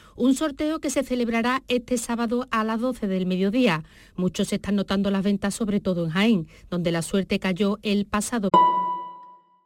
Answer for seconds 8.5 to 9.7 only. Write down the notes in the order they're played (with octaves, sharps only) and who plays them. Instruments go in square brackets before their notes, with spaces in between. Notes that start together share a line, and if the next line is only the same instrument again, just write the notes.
[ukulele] B5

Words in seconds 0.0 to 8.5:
Un sorteo que se celebrará este sábado a las 12 del mediodía. Muchos están notando las ventas, sobre todo en Jaén, donde la suerte cayó el pasado